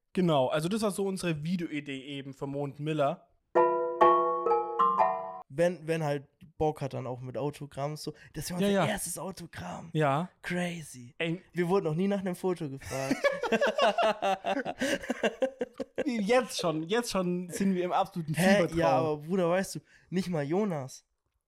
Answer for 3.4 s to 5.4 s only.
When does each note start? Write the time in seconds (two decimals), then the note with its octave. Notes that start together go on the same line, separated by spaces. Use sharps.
3.55 F4 B4 E5 A5 B5
4.01 F4 B4 E5 G#5 A5 C#6
4.46 A#4 G#5
4.79 C6 D6 E6
4.98 E5 F#5 A5 B5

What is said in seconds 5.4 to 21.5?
Wenn, wenn halt Bock hat, dann auch mit Autogramm so. Das war Ja, unser ja. erstes Autogramm. Ja. Crazy. Ey, Wir wurden noch nie nach einem Foto gefragt. jetzt schon, jetzt schon sind wir im absoluten Hä? Fiebertraum. Ja, aber Bruder, weißt du, nicht mal Jonas.